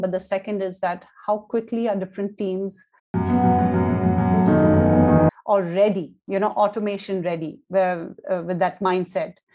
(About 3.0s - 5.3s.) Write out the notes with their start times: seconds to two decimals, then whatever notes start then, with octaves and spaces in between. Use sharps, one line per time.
3.14 F#2
3.29 B3
3.44 F#2
3.58 F#3
3.74 F#2
3.88 F#3
4.04 F#2
4.18 F#2
4.33 A3
4.48 D#3
4.63 F#1
4.78 E2
4.93 E2
5.08 D#3